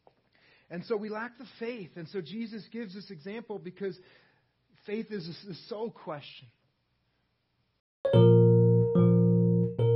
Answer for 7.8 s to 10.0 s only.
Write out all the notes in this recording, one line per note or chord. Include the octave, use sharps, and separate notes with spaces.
C#5
A#2 F3 A#4
A#2 F3
A#2 A#4